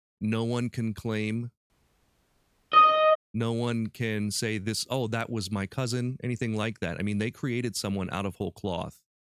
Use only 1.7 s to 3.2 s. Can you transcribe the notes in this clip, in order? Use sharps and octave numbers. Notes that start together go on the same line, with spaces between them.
D#5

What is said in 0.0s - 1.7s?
no one can claim,